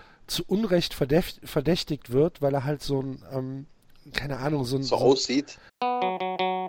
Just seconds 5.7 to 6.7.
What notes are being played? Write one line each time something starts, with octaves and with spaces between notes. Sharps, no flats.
B3
F#3
F#3
F#3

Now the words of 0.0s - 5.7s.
zu Unrecht verdächt, verdächtigt wird, weil er halt so ein, ähm, keine Ahnung, so ein, So so, aussieht.